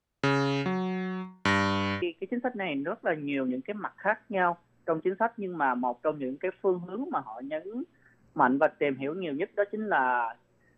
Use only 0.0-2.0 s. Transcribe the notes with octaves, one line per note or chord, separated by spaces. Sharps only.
C#3
F#3
G2 A#6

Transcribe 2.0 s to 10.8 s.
cái chính sách này rất là nhiều những cái mặt khác nhau trong chính sách nhưng mà một trong những cái phương hướng mà họ nhấn mạnh và tìm hiểu nhiều nhất đó chính là